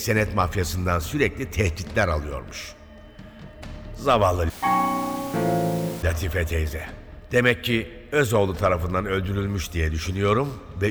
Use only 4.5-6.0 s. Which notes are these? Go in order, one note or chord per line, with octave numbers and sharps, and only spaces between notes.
B1 C#4 G5 G#5 A#5 C#6 C#7
A2 E3 F3 A#3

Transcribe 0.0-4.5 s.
senet mafyasından sürekli tehditler alıyormuş. Zavallı